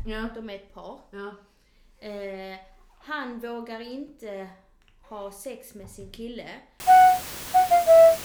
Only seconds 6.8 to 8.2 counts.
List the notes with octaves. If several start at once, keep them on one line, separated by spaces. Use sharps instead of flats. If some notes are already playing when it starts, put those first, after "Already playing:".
F#5
F#5
F5
E5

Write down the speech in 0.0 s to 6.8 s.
Ja. De är ett par. Ja. Eh, han vågar inte ha sex med sin kille